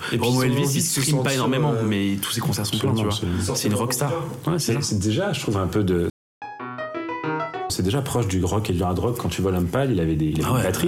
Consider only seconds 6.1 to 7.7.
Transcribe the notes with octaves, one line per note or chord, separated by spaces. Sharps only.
G#5
B2
D#5
E4
B4
D#3
E5
F#4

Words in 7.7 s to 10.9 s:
C'est déjà proche du rock et du hard rock. Quand tu vois pâle, il avait des, il avait Ah ouais, une batterie.